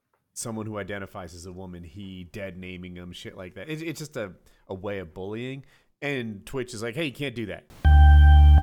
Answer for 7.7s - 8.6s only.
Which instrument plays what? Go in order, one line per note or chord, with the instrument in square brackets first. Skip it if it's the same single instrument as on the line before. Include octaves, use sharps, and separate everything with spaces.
[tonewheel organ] D2 G5